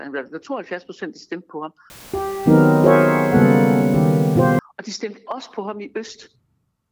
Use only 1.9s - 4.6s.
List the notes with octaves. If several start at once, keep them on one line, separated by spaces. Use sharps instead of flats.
G4
D#3 F#3 B3 C4 D#4 A#4
F#4 G#4 A#4 C5 C#5 E5
C#3 G3 A#3 B3 A4 F#5
D#3 G4
B2 F4 G4 C5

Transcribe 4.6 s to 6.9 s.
Og de stemte også på ham i Øst.